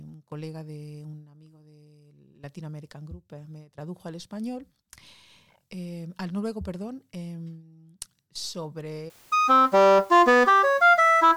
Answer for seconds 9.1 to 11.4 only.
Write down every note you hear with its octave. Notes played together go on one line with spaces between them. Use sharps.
D#6
C4
G3
F4
B3
G4
C#5
F5
E5
E4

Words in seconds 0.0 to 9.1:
un colega de un amigo de Latin American Group eh, me tradujo al español, eh, al noruego, perdón, em, sobre